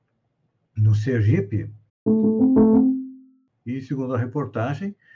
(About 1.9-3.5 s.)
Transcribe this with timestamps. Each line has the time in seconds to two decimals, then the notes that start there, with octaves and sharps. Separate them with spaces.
2.06 A3
2.23 A3
2.39 C4
2.56 A3
2.73 C4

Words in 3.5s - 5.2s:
e segundo a reportagem,